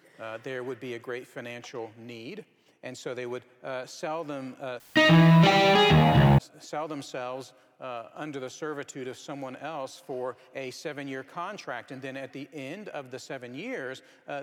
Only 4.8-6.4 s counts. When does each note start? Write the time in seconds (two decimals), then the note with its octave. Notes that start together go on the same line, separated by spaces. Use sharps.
4.97 D#4
5.09 E3
5.43 G3 G5
5.75 G#4
5.90 D#2
6.15 C#2